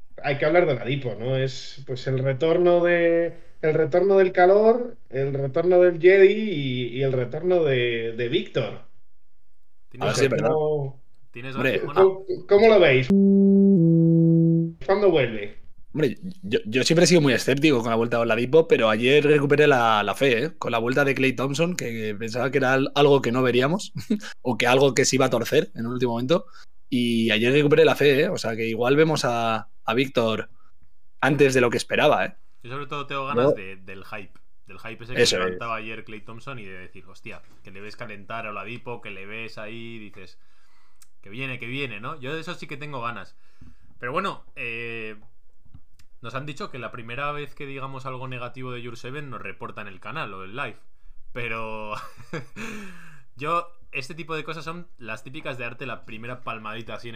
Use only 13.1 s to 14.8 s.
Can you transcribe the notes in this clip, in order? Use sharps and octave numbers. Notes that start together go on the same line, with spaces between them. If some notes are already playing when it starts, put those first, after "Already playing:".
Already playing: G3
E3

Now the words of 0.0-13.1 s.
hay que hablar de Oladipo, ¿no? Es pues el retorno de el retorno del calor, el retorno del Jedi y, y el retorno de, de Víctor. Ah, sí. ¿Tienes ¿cómo, ¿Cómo lo veis?